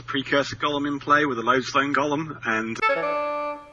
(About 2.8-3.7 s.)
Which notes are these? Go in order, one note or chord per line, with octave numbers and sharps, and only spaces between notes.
A4
C#4
E3
D4